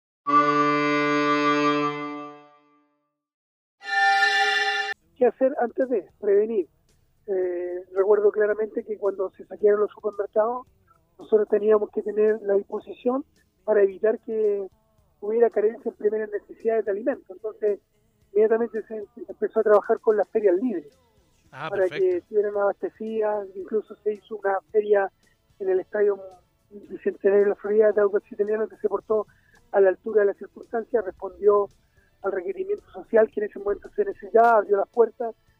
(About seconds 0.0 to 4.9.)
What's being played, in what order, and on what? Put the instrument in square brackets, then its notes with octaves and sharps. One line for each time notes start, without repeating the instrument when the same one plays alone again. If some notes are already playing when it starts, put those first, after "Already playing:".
[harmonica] D3 D6
[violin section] G#4 G5 F6 A6 B6